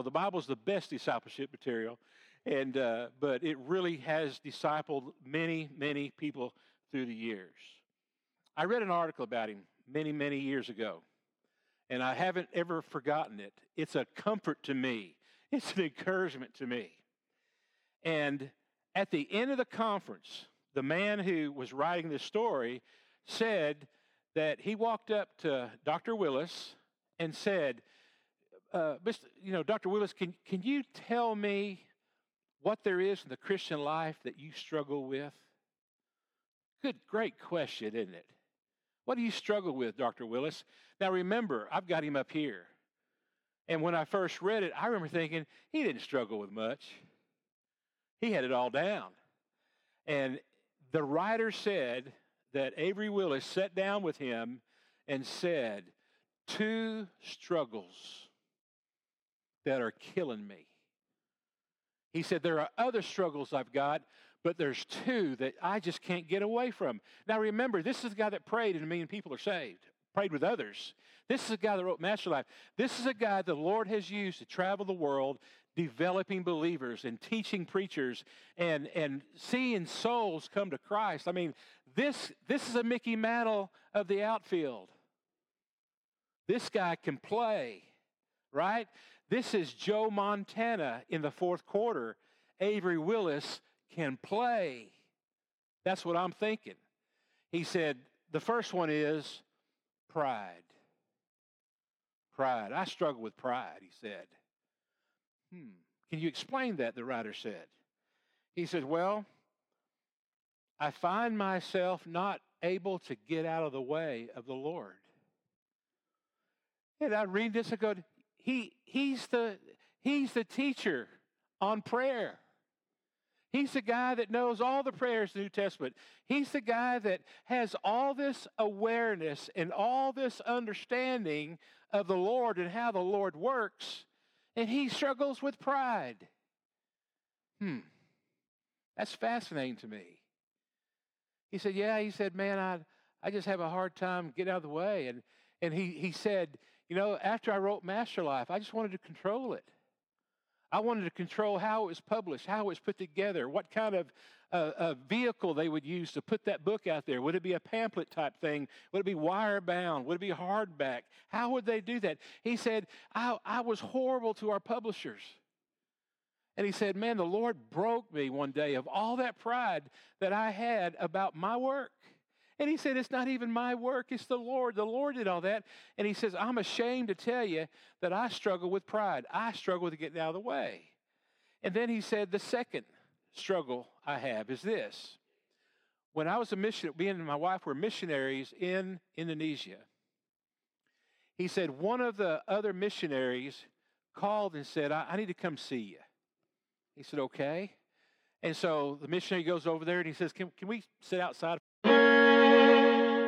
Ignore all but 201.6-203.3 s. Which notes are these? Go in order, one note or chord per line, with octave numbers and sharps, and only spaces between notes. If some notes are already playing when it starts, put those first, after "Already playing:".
A#3 C#4